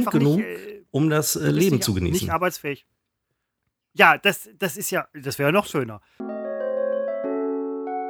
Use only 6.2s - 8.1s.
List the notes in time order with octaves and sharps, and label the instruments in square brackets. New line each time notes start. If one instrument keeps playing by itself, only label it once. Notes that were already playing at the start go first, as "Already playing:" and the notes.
Already playing: [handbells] A3 C4 F#4
D#5
C#5
C5
C#5
C#5
E5
C#4 F#4 A4
F#5